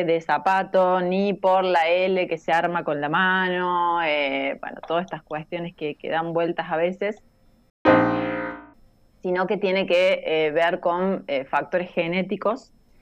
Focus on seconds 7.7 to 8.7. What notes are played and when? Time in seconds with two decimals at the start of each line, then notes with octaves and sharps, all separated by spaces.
7.85 A#1 C4 D#4